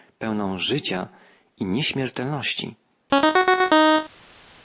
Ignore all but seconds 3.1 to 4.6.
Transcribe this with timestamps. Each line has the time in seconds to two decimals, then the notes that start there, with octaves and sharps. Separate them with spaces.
3.12 C#4
3.23 D#4
3.35 F#4
3.48 F#4
3.59 F#4
3.72 D#4